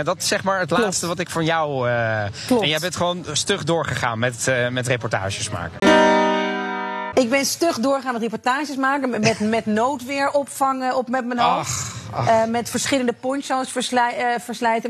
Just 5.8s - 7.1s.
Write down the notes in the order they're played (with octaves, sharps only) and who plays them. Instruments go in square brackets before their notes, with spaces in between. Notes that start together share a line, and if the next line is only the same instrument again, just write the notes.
[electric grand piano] G3 B3 D#4